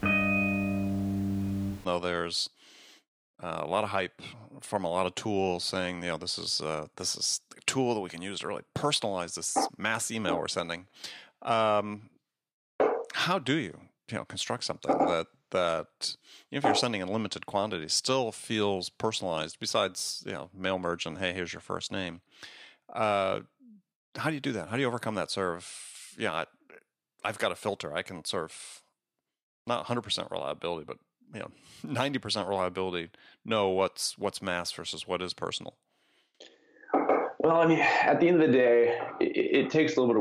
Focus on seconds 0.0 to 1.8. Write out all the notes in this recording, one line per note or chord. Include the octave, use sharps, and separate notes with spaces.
G2 D#5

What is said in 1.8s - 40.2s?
though there's uh, a lot of hype from a lot of tools saying, you know, this is uh, this is a tool that we can use to really personalize this mass email we're sending. Um, how do you, you know, construct something that that if you're sending in limited quantity, still feels personalized? Besides, you know, mail merge and hey, here's your first name. Uh, how do you do that? How do you overcome that sort of? Yeah, I, I've got a filter. I can sort of not 100% reliability, but you know ninety percent reliability know what's what's mass versus what is personal? Well, I mean, at the end of the day, it, it takes a little bit